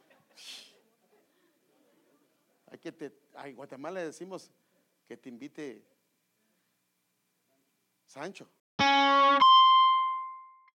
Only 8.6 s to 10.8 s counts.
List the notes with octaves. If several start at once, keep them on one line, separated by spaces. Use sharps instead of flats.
C#4
C6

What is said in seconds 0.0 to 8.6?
Que te, en Guatemala decimos que te invite Sancho.